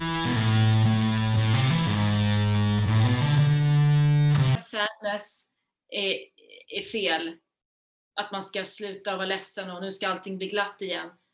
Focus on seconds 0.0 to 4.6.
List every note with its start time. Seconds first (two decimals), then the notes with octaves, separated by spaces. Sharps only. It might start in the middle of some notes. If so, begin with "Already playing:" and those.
Already playing: E3
0.25 B2
0.36 A2
0.86 A2
1.37 A2
1.54 C3
1.70 E3
1.87 G#2
2.87 A2
3.04 B2
3.21 D3
3.38 D3
4.39 C3